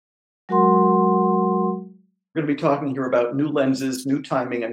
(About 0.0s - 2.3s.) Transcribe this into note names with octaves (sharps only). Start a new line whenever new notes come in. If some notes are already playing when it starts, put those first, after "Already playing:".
F#3 G#3 F#4 A#4 F#5 C6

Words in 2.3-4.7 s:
going to be talking here about new lenses, new timing, and